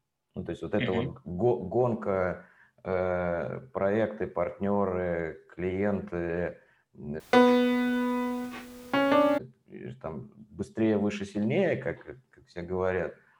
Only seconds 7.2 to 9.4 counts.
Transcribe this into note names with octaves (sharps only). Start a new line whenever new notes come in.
B3
C#4
D4